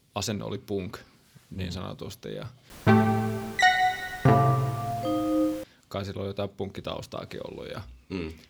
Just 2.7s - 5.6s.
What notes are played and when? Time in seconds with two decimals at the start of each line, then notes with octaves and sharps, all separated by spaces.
2.87 A2 A3 G4
3.59 F#5 A#6 B6
4.25 A2 C3 F5 D6
5.03 D#4 C5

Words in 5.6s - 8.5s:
kai sillä oli jotain punkkitaustaakin ollut ja, Mm.